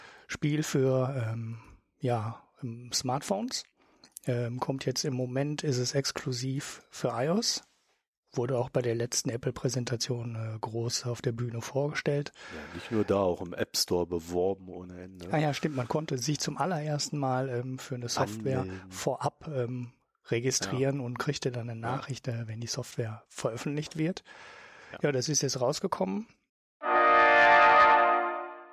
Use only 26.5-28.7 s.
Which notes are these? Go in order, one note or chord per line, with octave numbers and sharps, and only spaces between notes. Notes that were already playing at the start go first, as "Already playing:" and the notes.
A#3 D4 F4 D#5 F#5 A5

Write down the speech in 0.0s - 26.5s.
Spiel für, ähm, ja, Smartphones. Ähm, kommt jetzt im Moment, ist es exklusiv für iOS. Wurde auch bei der letzten Apple-Präsentation äh, groß auf der Bühne vorgestellt. Ja, nicht nur da, auch im App Store beworben ohne Ende. Ah ja, stimmt. Man konnte sich zum allerersten Mal ähm, für eine Software Anmelden. vorab ähm, registrieren ja. und kriegte dann eine Nachricht, ja. Äh, wenn die Software veröffentlicht wird. Ja, ja das ist jetzt rausgekommen.